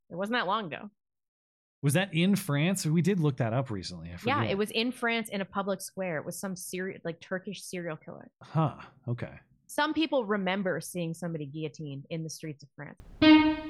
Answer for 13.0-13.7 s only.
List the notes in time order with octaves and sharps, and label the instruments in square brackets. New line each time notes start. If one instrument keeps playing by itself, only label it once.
[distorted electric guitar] D#4